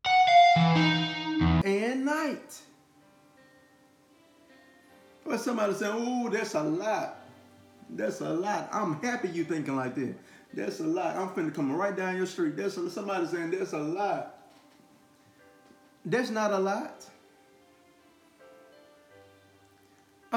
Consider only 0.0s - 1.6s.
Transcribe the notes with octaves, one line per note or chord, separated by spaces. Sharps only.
F#5
F5
E3
D#4
E2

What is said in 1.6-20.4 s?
and night. But somebody saying, oh, that's a lot. That's a lot. I'm happy you thinking like that. That's a lot. I'm finna come right down your street. That's a, somebody saying that's a lot. That's not a lot. Uh